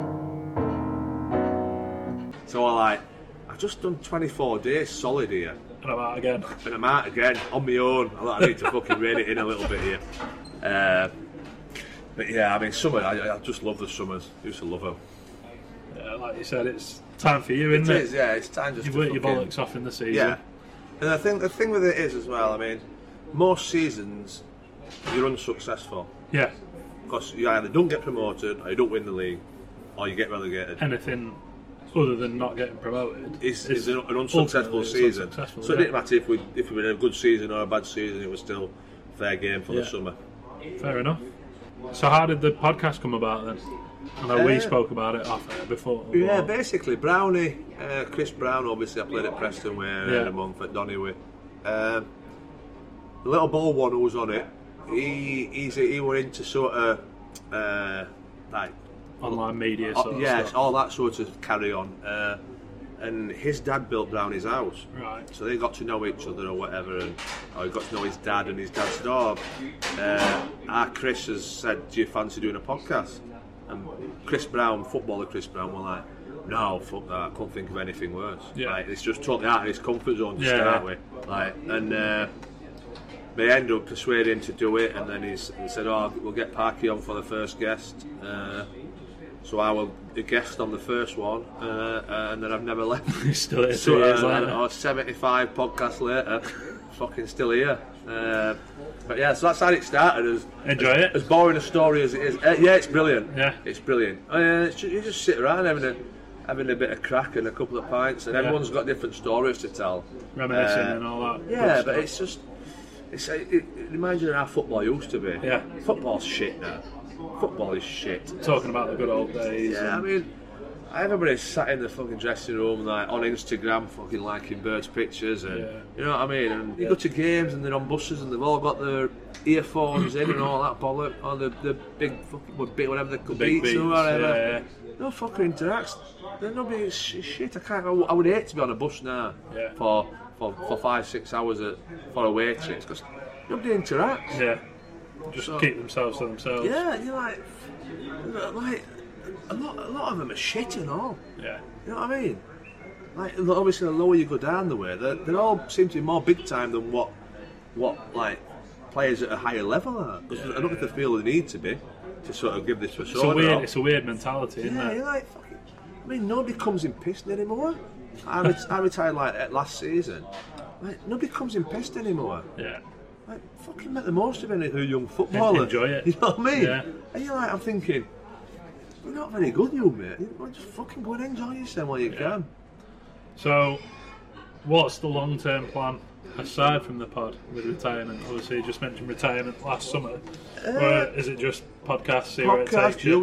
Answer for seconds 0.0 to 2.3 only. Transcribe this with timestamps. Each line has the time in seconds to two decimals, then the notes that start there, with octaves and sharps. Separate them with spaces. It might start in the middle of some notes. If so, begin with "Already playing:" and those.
Already playing: G1 F#2 D#3
0.56 E1 D#2 D#3 A3 C4
1.31 F#2 F#3 B3 D#4 F#4
2.07 B2 F#3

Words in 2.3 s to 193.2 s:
So I like, I've just done 24 days solid here, And I'm out again. and I'm out again on my own. I thought I need to fucking rein it in a little bit here. Uh, but yeah, I mean, summer, I, I just love the summers. I used to love them. Yeah, like you said, it's time for you, isn't It it? is, yeah, it's time just You to work your bollocks off in the season. Yeah, and I think the thing with it is as well. I mean, most seasons you're unsuccessful Yeah. Because you either don't get promoted, or you don't win the league, or you get relegated. Anything other than not getting promoted It's, it's an, an unsuccessful season. unsuccessful, so it yeah. didn't matter if we if we had a good season or a bad season. It was still fair game for Yeah. the summer. Fair enough. So how did the podcast come about then? I know we Uh, spoke about it off air before. Yeah, basically Brownie, uh, Chris Brown. Obviously, I played at Preston where Yeah. a month at Donny Um, the little ball one who was on it, he he's he were into sort of uh, like online media. uh, Sort of yes, stuff. all that sort of carry on. Uh, and his dad built Brownie's house. Right. So they got to know each other or whatever, and he got to know his dad, and his dad said, "Oh, uh, our Chris has said, do you fancy doing a podcast?" And Chris Brown, footballer Chris Brown, were like, "No, fuck that. I couldn't think of anything worse. Yeah. Like, it's just totally out of his comfort zone to Yeah. start with. Like, and uh, they ended up persuading him to do it, and then he's, he said, "Oh, we'll get Parky on for the first guest." Uh, so I was a guest on the first one, uh, and then I've never left. Still here So, uh, later. oh, 75 podcasts later, fucking still here. Uh, but yeah, so that's how it started. As, Enjoy as, it? As boring a story as it is. Uh, yeah, it's brilliant. Yeah. It's brilliant. Uh, it's ju- you just sit around having a, having a bit of crack and a couple of pints, and Yeah. everyone's got different stories to tell. Reminiscing uh, and all that. Yeah, but stuff. it's just. It's, it, it reminds you of how football used to be. Yeah. Football's shit now. Football is shit. talking about the good old days. Yeah, I mean, everybody's sat in the fucking dressing room, like on Instagram, fucking liking birds' pictures, and Yeah. you know what I mean. And you go to games, and they're on buses, and they've all got their earphones in and all that bollock, or the the big fucking bit whatever they could big beats or whatever. yeah. No fucking interacts. There's nobody sh- shit. I can't. I would hate to be on a bus now Yeah. for, for for five six hours at, for away trips because nobody interacts. yeah. Just So- keep themselves to themselves. Yeah, you're like, like a lot, a lot of them are shit and all. Yeah. You know what I mean? Like obviously, the lower you go down the way, they they all seem to be more big time than what what like players at a higher level are. 'Cause I don't think they feel the need to be to sort of give this persona. It's a weird. It's a weird mentality, isn't yeah, it? you're like fucking. I mean, nobody comes in pissed anymore. I, ret- I retired like last season. Like nobody comes in pissed anymore. Yeah. Like fucking make the most of any young footballer. Enjoy it. You know what I mean? Yeah. And you're like, I'm thinking, you're not very good, you mate. You to just fucking go and enjoy yourself while you can. So, what's the long term plan aside from the pod with retirement? Obviously, you just mentioned retirement last summer. or is it just podcast, see where it Uh, Podcast, takes you?